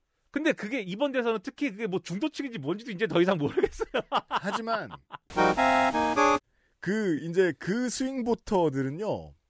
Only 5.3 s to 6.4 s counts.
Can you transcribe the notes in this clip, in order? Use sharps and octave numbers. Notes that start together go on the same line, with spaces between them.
F3 G3 D#4 F#4 A#4 G5
C4 E5 F5 G#5 A#5
A#3 D#4 G#5
D4 G#4 C#5 D6 D#6